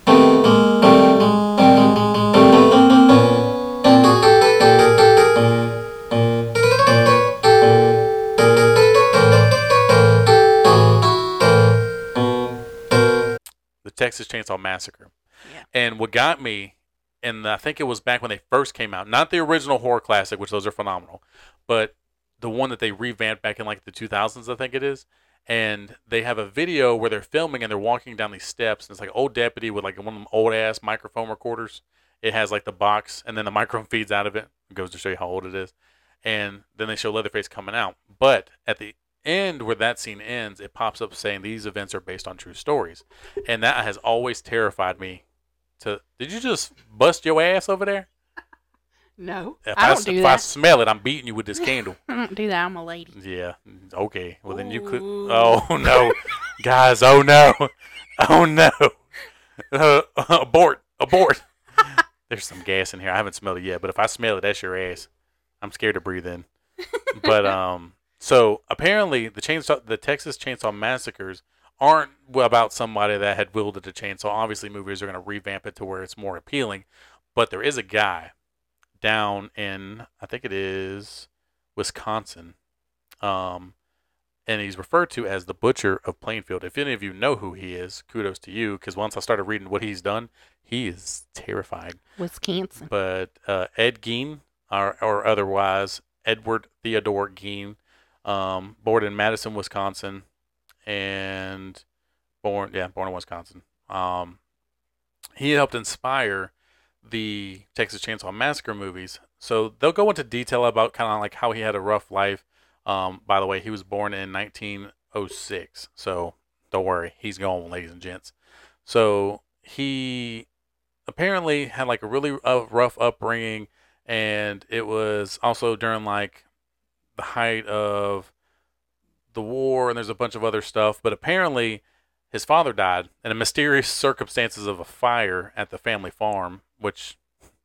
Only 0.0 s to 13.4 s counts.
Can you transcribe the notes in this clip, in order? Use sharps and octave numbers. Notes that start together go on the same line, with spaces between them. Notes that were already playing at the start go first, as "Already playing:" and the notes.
C3 D#3 A3 B3
G#3 A#3
C3 D#3 G3 A3
G#3
C3 D#3 G3
G#3
G#3
G#3
C3 D#3 G3 A3
A3 B3
A#3 C4
A#3 C4
A#2 B3 C#4
A#2 C4 D4
F#4 G#4
G4 A4
A4 B4
A#2 G4 A4
G#4 A#4
G4 A4
G#4 A#4
A#2
A#2
A#4
B4
C5
C#5
A#2 C5 D5
B4 C#5
G4 A4
A#2
A#2 G#4 A#4
G#4 A#4
A4 B4
B4 C#5
A2 E3 A#4 C5
C5 D5
C5 D5
B4 C#5
A2 E3 A#4 C5
G4 A4
A2 E3 F#4 G#4
E4 F#4
A2 E3 A#4 C5
B2
B2 A#4 C5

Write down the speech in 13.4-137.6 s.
the Texas Chainsaw Massacre. Yeah. And what got me, and I think it was back when they first came out, not the original horror classic, which those are phenomenal, but the one that they revamped back in like the 2000s, I think it is. And they have a video where they're filming and they're walking down these steps, and it's like old deputy with like one of them old ass microphone recorders. It has like the box, and then the microphone feeds out of it. It goes to show you how old it is. And then they show Leatherface coming out. But at the end, where that scene ends, it pops up saying these events are based on true stories. And that has always terrified me. To did you just bust your ass over there? no, If I don't do if I smell it, I'm beating you with this candle. I don't do that. I'm a lady. yeah. Okay. Well, then you could. Ooh. Oh no, guys. Oh no. Oh no. Uh, abort. Abort. There's some gas in here. I haven't smelled it yet, but if I smell it, that's your ass. I'm scared to breathe in. but um, so apparently the chainsaw, the Texas Chainsaw Massacres aren't about somebody that had wielded a chainsaw. Obviously, movies are going to revamp it to where it's more appealing. But there is a guy down in, I think it is Wisconsin, um, and he's referred to as the Butcher of Plainfield. If any of you know who he is, kudos to you, because once I started reading what he's done, he is terrifying Wisconsin. but uh, Ed Gein, or, or otherwise Edward Theodore Gein, um, born in Madison, Wisconsin, and born yeah born in Wisconsin. Um, he helped inspire the Texas Chainsaw Massacre movies. So they'll go into detail about kind of like how he had a rough life. Um, by the way, he was born in 1906, so don't worry, he's gone, ladies and gents. So he apparently had like a really uh, rough upbringing, and it was also during like height of the war, and there's a bunch of other stuff. But apparently, his father died in mysterious circumstances of a fire at the family farm, which,